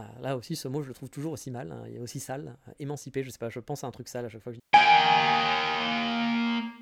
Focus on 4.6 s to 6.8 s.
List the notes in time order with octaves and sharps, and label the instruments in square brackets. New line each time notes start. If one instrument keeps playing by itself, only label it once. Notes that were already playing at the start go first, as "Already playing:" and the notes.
[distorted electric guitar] A#3 G5 [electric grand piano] G#5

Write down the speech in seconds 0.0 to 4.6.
là aussi, ce mot, je le trouve toujours aussi mal, hein, il est aussi sale. émancipé, je sais pas, je pense à un truc sale à chaque fois que je